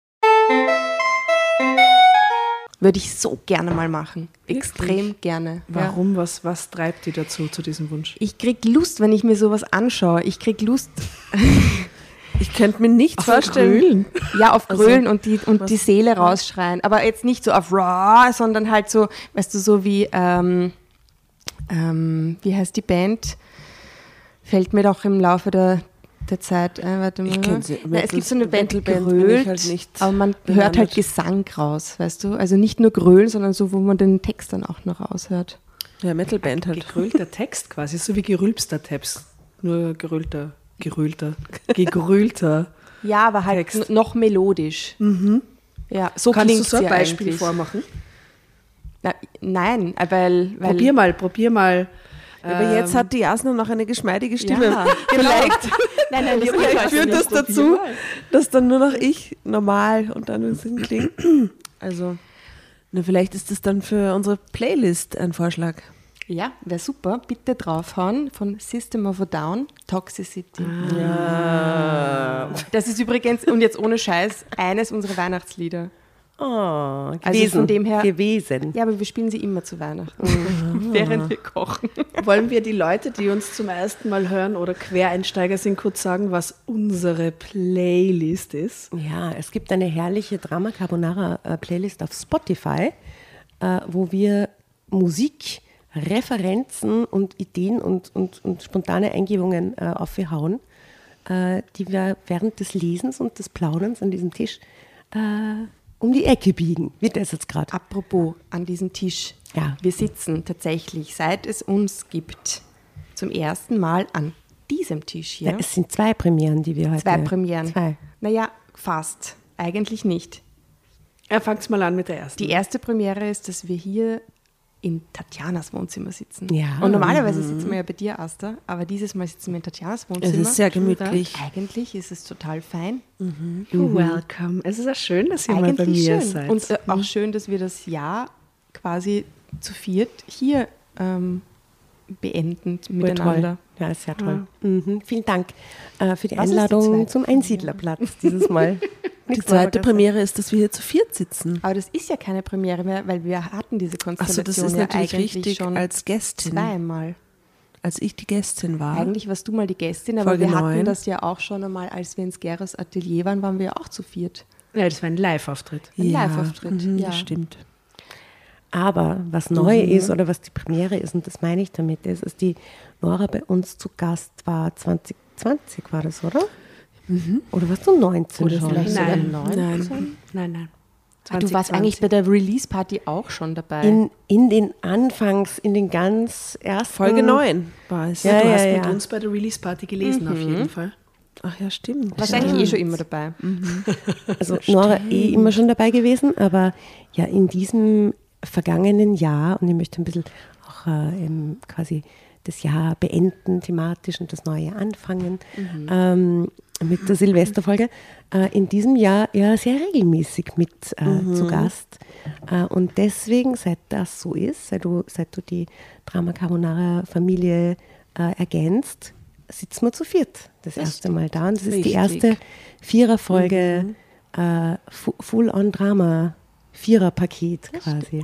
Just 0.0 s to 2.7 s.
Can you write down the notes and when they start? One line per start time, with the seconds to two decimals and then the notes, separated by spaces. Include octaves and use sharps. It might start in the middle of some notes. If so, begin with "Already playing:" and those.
0.23 A4
0.49 C4
0.67 E5
0.99 C6
1.29 E5
1.59 C4
1.77 F#5
2.14 G#5
2.30 A#4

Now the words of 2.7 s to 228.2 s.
Würde ich so gerne mal machen. Extrem gerne. Ja. Warum? Was, was treibt die dazu, zu diesem Wunsch? Ich krieg Lust, wenn ich mir sowas anschaue. Ich krieg Lust, Ich könnte mir nicht Auf vorstellen. Grölen? ja, auf Grölen und, die, und die Seele rausschreien. Aber jetzt nicht so auf Raw, sondern halt so, weißt du, so wie, ähm, ähm, wie heißt die Band? Fällt mir doch im Laufe der, der Zeit ein. Warte mal. Ich kenn sie. Na, es gibt so eine Band, die grölt, halt nicht aber man hört halt Gesang raus, weißt du? Also nicht nur Grölen, sondern so, wo man den Text dann auch noch raushört. Ja, Metalband halt. Gerüllter Text quasi, so wie gerülpster Text. Nur gerüllter, gerüllter, gegrülter. Ja, aber halt Text. noch melodisch. Ja, so Kannst du so ein Beispiel eigentlich. vormachen? Na, nein, äh, weil, weil Probier mal, probier mal. Aber jetzt hat die Jasna noch eine geschmeidige Stimme. Ja, Vielleicht, Nein, nein, das vielleicht führt das dazu, dass dann nur noch ich normal und dann ein bisschen klingt. Also, na, vielleicht ist das dann für unsere Playlist ein Vorschlag. Ja, wäre super. Bitte draufhauen von System of a Down, Toxicity. Ja. Das ist übrigens, und jetzt ohne Scheiß, eines unserer Weihnachtslieder. Oh, gewesen. Also von dem her- Gewesen. Ja, aber wir spielen sie immer zu Weihnachten, während wir kochen. Wollen wir die Leute, die uns zum ersten Mal hören oder Quereinsteiger sind, kurz sagen, was unsere Playlist ist? Ja, es gibt eine herrliche Drama Carbonara äh, Playlist auf Spotify, äh, wo wir Musik, Referenzen und Ideen und, und, und spontane Eingebungen äh, aufhauen, die wir während des Lesens und des Plauderns an diesem Tisch äh, um die Ecke biegen, wie das jetzt gerade. Apropos an diesem Tisch. Ja. Wir sitzen tatsächlich, seit es uns gibt, zum ersten Mal an diesem Tisch hier. Ja, es sind zwei Premieren, die wir heute. Zwei Premieren. Zwei. Naja, fast. Eigentlich nicht. Er fängt mal an mit der ersten. Die erste Premiere ist, dass wir hier in Tatjanas Wohnzimmer sitzen. Ja. Und normalerweise sitzen wir ja bei dir, Asta, aber dieses Mal sitzen wir in Tatjanas Wohnzimmer. Es ist sehr gemütlich. Eigentlich ist es total fein. You're welcome. Es ist ja schön, dass ihr mal bei Eigentlich mir schön. seid. Und äh, auch schön, dass wir das Jahr quasi zu viert hier ähm, beenden miteinander. Ja, ist sehr toll. Mhm. Vielen Dank äh, für die Was die Einladung zweite zum Einsiedlerplatz dieses Mal. Die zweite Premiere ist, dass wir hier zu viert sitzen. Aber das ist ja keine Premiere mehr, weil wir hatten diese Konstellation das ist ja natürlich eigentlich richtig schon als Gästin. zweimal. Als ich die Gästin war. Eigentlich warst du mal die Gästin, aber Folge wir hatten das ja auch schon einmal, als wir ins Geras Atelier waren, waren wir ja auch zu viert. ja, das war ein Live-Auftritt. Ein Live-Auftritt, mhm, ja. Das stimmt. Aber was neu ist oder was die Premiere ist, und das meine ich damit, ist, dass die Nora bei uns zu Gast war, 2020 war das, oder? Oder warst du 19 Oder schon? vielleicht sogar Nein. 19. Nein, nein. Ah, du warst 2020. eigentlich bei der Release-Party auch schon dabei. In, in den Anfangs, in den ganz ersten... Folge 9 war es. Ja, du ja, hast ja. mit uns bei der Release-Party gelesen, auf jeden Fall. Ach ja, stimmt. warst eigentlich eh schon immer dabei. Also Nora eh immer schon dabei gewesen, aber ja in diesem vergangenen Jahr, und ich möchte ein bisschen auch äh, quasi das Jahr beenden thematisch und das neue anfangen ähm, mit der Silvesterfolge, äh, in diesem Jahr ja sehr regelmäßig mit äh, zu Gast. Äh, und deswegen, seit das so ist, seit du, seit du die Drama Carbonara Familie äh, ergänzt, sitzen wir zu viert das erste Mal da. Und das ist die Richtig. erste Viererfolge äh, Fu- Full-on-Drama, Vierer-Paket quasi.